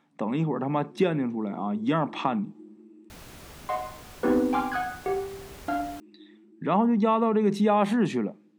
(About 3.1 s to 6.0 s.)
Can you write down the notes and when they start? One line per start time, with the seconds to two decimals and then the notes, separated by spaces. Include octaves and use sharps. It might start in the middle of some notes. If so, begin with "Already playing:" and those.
3.69 D#5 F#5 C6
4.23 B3 C4 D#4 G4 B4
4.53 G5 G#5 C6 D6 F6
4.72 F#5 D#6 F#6 G#6
5.06 G4 F#5
5.68 D4 F5 F6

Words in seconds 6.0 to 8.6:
然后就押到这个羁押室去了，